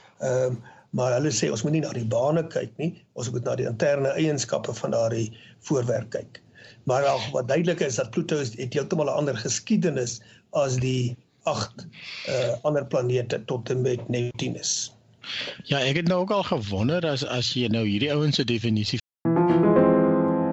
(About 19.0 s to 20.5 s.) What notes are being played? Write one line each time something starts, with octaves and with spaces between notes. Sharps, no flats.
E3
F3
E3
G#3
C4